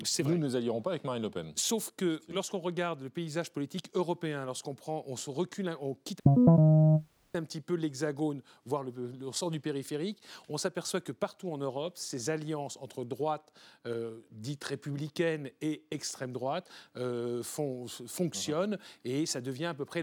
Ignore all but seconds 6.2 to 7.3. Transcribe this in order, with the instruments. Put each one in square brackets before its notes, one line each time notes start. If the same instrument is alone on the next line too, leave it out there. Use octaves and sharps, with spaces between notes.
[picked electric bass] C#3
B3
E3
D#3